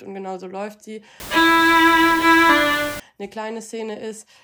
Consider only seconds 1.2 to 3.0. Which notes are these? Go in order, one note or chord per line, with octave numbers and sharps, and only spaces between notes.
E4
E4
D4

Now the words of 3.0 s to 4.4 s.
Eine kleine Szene ist,